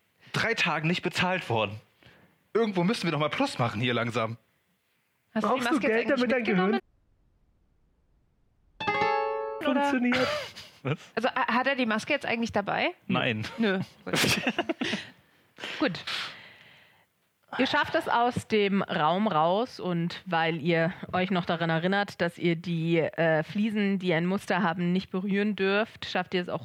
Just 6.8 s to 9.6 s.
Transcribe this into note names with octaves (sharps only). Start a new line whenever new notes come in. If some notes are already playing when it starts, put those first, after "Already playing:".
A5
G#4
C#5
A4